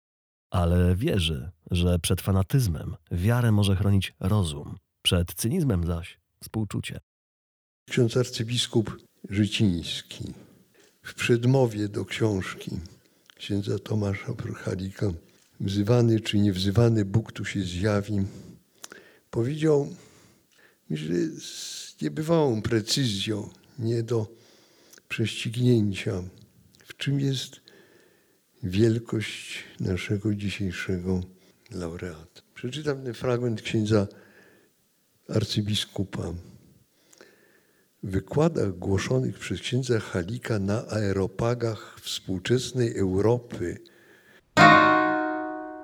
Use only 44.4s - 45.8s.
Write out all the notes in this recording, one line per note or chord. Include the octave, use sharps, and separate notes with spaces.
D#4 F4 F#4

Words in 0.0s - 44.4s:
Ale wierzy, że przed fanatyzmem wiarę może chronić rozum, przed cynizmem zaś współczucie. Ksiądz arcybiskup Życiński w przedmowie do książki księdza Tomasza Prochalika wzywany czy niewzywany Bóg tu się zjawi, powiedział, że z niebywałą precyzją, nie do prześcignięcia, w czym jest wielkość naszego dzisiejszego laureata. Przeczytam ten fragment księdza arcybiskupa. W wykładach głoszonych przez księdza Halika na aeropagach współczesnej Europy,